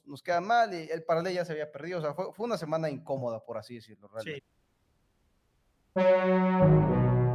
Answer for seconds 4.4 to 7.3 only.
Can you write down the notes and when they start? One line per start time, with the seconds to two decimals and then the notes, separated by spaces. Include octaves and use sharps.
5.96 F#3
6.60 G#1
6.88 B2